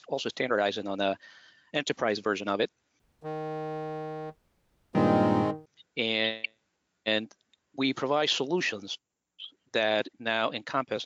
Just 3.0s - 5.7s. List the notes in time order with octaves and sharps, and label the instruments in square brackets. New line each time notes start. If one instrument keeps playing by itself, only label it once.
[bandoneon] D#3
[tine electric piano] G2 A#2 [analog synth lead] D#3 [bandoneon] G#3 C4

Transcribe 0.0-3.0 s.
also standardizing on the enterprise version of it,